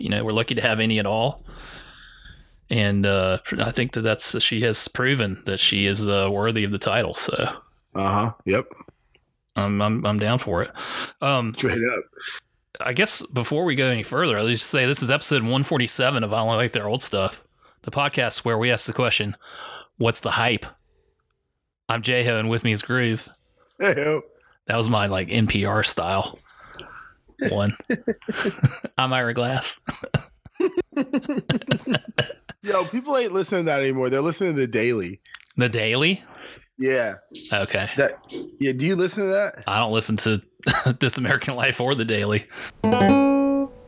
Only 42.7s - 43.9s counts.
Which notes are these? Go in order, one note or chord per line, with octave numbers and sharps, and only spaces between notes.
A3
B3
G3
C#4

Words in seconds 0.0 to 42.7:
You know, we're lucky to have any at all. And uh, I think that that's she has proven that she is uh, worthy of the title. So, uh huh. Yep. I'm, I'm I'm down for it. Um, Straight up. I guess before we go any further, I'll just say this is episode 147 of I Only Like Their Old Stuff, the podcast where we ask the question, "What's the hype?" I'm J Ho, and with me is Groove. Hey, that was my like NPR style one. I'm Ira Glass. Yo, people ain't listening to that anymore. They're listening to the Daily. The Daily? Yeah. Okay. That. Yeah. Do you listen to that? I don't listen to This American Life or The Daily.